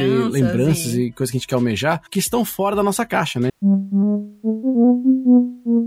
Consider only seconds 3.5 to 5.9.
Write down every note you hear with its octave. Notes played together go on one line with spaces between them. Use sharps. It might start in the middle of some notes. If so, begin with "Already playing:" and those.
G3
G3
G#3
A3
C4
A#3
B3
C4
B3
A#3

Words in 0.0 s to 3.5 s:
Lembranças Lembranças e- e coisas que a gente quer almejar, que estão fora da nossa caixa, né?